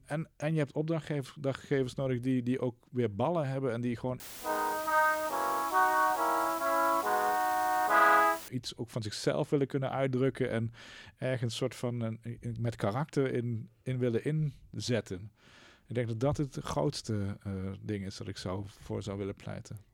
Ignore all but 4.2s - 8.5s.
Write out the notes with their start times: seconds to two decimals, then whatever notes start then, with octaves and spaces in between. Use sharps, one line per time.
4.43 D#3 G#3 B3 D#4
4.86 D#4
5.29 B2 F#3 A#3 C#4 E4
5.72 D#4 F#4
6.15 D#3 A#3 C#4 E4
6.58 C#4 E4
7.01 B2 G#3 B3 D#4 F#4
7.88 C#3 G#3 B3 E4 G#4